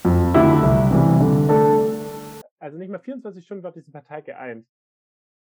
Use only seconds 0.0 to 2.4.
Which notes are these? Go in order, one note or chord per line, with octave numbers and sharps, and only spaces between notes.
F2
D3 A3 E4 G4
C2
C3 E3 G3
D3
A3 D4 A4 D5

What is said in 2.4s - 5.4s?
also nicht mal 24 Stunden wird diese Partei geeint.